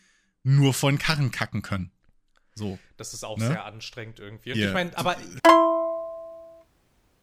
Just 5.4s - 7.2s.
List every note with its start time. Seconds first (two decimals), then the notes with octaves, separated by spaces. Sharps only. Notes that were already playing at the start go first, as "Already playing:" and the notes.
5.45 E4 C6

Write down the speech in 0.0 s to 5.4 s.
nur von Karren kacken können. So. Das ist auch Ne? sehr anstrengend irgendwie. Ja. ich meine, aber